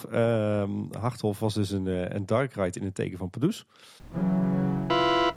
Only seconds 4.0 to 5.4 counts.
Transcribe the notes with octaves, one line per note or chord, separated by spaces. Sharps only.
C#3 E3 F#3
E4 F4 B4